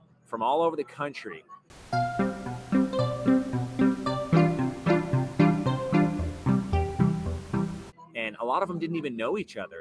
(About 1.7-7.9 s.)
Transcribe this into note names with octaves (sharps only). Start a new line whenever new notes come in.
B2 F5
G3 C4
B2
G3 C4
C5
B2 D5
G3 C4
B2
G3 C4
C3 D5
E3 G3 D4 F4
C3
E3 G3 D4 F4
C3
E3 G3 D4 F4
C3 C5
E3 G3 D4 F4
E2
C3 E3 G3
E2 G4
C3 E3 G3
E2
C3 E3 G3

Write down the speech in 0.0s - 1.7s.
from all over the country.